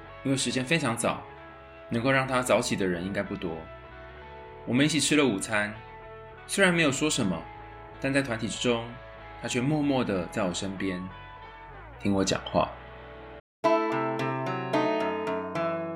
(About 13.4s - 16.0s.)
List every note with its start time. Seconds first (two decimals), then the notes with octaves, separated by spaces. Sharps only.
13.64 A3 E4
13.92 C3
14.19 C3
14.46 F#3
14.73 A3 D#4
15.00 F#2
15.27 F#2
15.55 E3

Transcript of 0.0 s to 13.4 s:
因为时间非常早，能够让他早起的人应该不多。我们一起吃了午餐，虽然没有说什么，但在团体之中，他却默默的在我身边听我讲话。